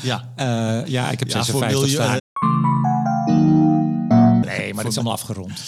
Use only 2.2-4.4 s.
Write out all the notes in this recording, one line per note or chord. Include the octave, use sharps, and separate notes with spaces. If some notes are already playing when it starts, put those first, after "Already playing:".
C#6
C#3 E3 A3 C6 D6
B5 C#6
F#5 G#5
F5 G5
D#3 F#3 A#3 D#4
A#2 F#3 A#3 E5 F#5